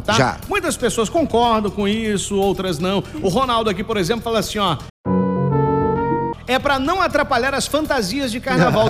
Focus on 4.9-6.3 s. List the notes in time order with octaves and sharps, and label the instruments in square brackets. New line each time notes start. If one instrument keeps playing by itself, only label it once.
[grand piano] F#2 [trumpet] B4
[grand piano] F#2
C#3
[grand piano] F#1 [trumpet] A4
[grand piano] F#1
F#1
[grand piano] F#1 [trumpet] A#4
[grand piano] E3